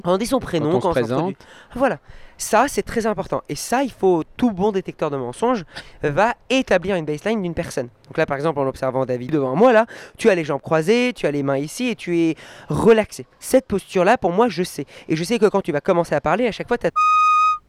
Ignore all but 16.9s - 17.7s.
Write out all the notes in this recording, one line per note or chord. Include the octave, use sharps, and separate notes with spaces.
D#6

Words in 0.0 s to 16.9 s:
Quand on dit son prénom, Quand on quand, se on s'introduit. Voilà. Ça, c'est très important. Et ça, il faut, tout bon détecteur de mensonges va établir une baseline d'une personne. Donc là, par exemple, en observant David devant moi, là, tu as les jambes croisées, tu as les mains ici et tu es relaxé. Cette posture-là, pour moi, je sais. Et je sais que quand tu vas commencer à parler, à chaque fois, tu as